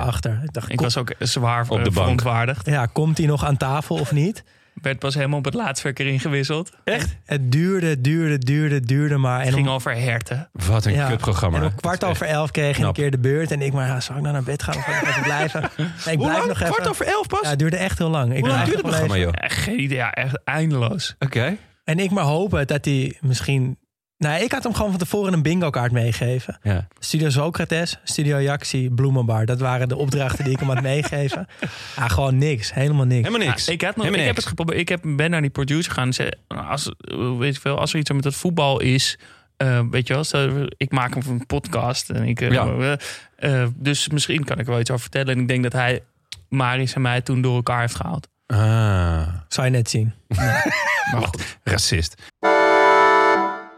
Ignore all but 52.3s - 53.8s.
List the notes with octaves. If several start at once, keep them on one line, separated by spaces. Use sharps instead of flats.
G3 E4 A4 D5 F5 F#5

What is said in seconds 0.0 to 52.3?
daarachter. Ik dacht, Ik kom- was ook zwaar Op de eh, bank. verontwaardigd. ja, komt hij nog aan tafel of niet? Werd pas helemaal op het laatst weer erin gewisseld. Echt? Het duurde, duurde, duurde, duurde maar. En Het ging om, over herten. Wat een ja, kutprogramma. en om kwart over elf kreeg ik een keer de beurt. En ik maar, ja, zal ik nou naar bed gaan of even blijven? Nee, ik Hoe blijf lang? nog even. Kwart over elf pas? Ja, het duurde echt heel lang. Ik Hoe lang blijf duurt het programma, joh? Ja, geen idee, ja, echt eindeloos. Oké. En ik maar hopen dat hij misschien... Nou, ik had hem gewoon van tevoren een bingo kaart meegegeven. Ja. Studio Socrates, Studio Jaxi, Bloemenbar. Dat waren de opdrachten die ik hem had meegegeven. Ja, gewoon niks. Helemaal niks. Helemaal niks. Ja, ik, heb nog, ik heb het geprobeerd. Ik heb, ben naar die producer gegaan en zei: als, weet je veel, als er iets met het voetbal is. eh, weet je wel, stel, ik maak hem voor een podcast. En ik, eh, Ja. eh, dus misschien kan ik er wel iets over vertellen. En ik denk dat hij Marius en mij toen door elkaar heeft gehaald. Ah, Zou je net zien. Maar goed. racist.